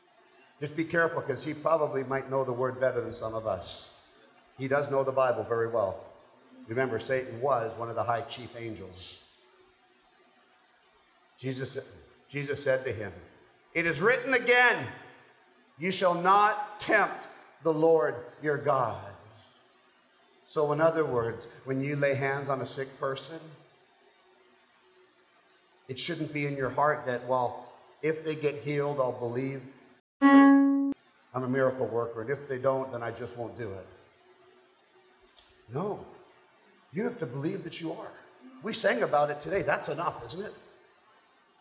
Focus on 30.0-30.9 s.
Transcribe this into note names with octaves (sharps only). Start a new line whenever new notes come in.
C#4